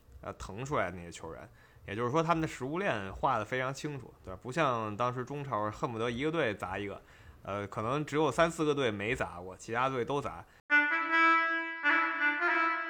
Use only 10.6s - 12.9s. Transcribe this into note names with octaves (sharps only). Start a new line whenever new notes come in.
D4
E4
E4
D4
E4
D4
F4
E4